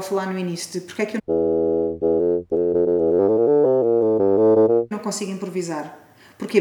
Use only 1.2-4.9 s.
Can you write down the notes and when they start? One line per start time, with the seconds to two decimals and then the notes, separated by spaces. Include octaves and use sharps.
1.29 E2
2.02 E2
2.19 F2
2.52 E2
2.56 F2
2.74 F2
2.86 F2
2.99 E2
3.11 F2
3.20 G2
3.28 A2
3.38 A#2
3.47 D3
3.65 C3
3.83 A#2
4.02 A2
4.19 G2
4.37 A2
4.56 A2
4.68 A#2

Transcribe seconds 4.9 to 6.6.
não consigo improvisar. Porquê?